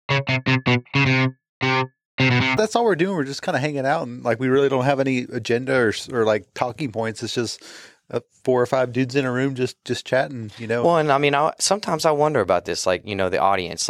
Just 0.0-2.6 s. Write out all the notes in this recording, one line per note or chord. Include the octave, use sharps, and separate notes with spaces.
C#3
C3
C3
B2
C#3
C3
C3
C3
B2
C3